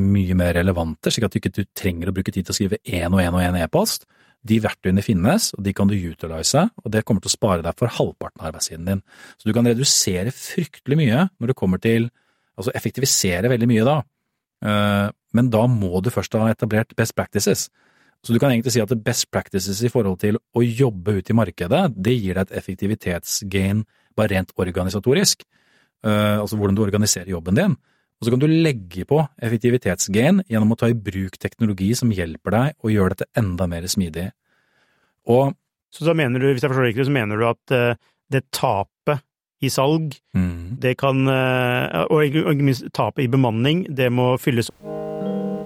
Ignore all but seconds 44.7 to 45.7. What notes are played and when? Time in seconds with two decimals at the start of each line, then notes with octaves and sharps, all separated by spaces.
44.82 D#3 G#3
45.21 G3 B4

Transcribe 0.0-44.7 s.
mye mer relevante, slik at du ikke trenger å bruke tid til å skrive én og én og én e-post. De verktøyene finnes, og de kan du utilize, og det kommer til å spare deg for halvparten av arbeidstiden din. Så du kan redusere fryktelig mye når det kommer til Altså effektivisere veldig mye da, Eh, men da må du først ha etablert best practices. Så du kan egentlig si at best practices i forhold til å jobbe ut i markedet, det gir deg et effektivitetsgain bare rent organisatorisk altså hvordan du organiserer jobben din. Og så kan du legge på effektivitetsgain gjennom å ta i bruk teknologi som hjelper deg å gjøre dette enda mer smidig. Og Så da mener du, hvis jeg forstår det riktig, så mener du at eh, det tapet i salg, mm, det kan, eh, og ikke minst tapet i bemanning, det må fylles